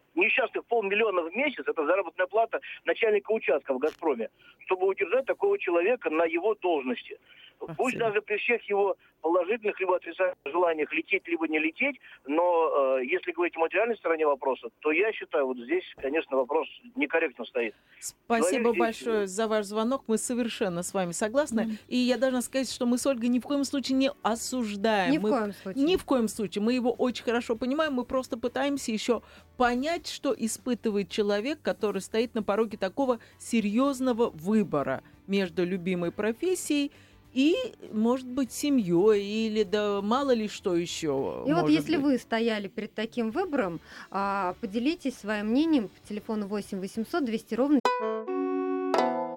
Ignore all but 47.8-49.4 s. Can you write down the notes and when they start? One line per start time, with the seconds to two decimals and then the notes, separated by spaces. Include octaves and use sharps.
47.85 B4
48.01 A3
48.28 C#4 F#4
48.94 E3 B3 C5 A5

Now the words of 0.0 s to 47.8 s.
несчастных полмиллиона в месяц, это заработная плата начальника участка в «Газпроме», чтобы удержать такого человека на его должности. Пусть даже при всех его положительных либо отрицательных желаниях лететь, либо не лететь, но э, если говорить о материальной стороне вопроса, то я считаю, вот здесь, конечно, вопрос некорректно стоит. Спасибо здесь- большое за ваш звонок. Мы совершенно с вами согласны. И я должна сказать, что мы с Ольгой ни в коем случае не осуждаем. Ни в Мы- коем случае. Ни в коем случае. Мы его очень хорошо понимаем. Мы просто пытаемся еще понять, что испытывает человек, который стоит на пороге такого серьезного выбора между любимой профессией и, может быть, семьей или да мало ли что еще. И вот если быть. вы стояли перед таким выбором, а, поделитесь своим мнением по телефону 8 800 200 ровно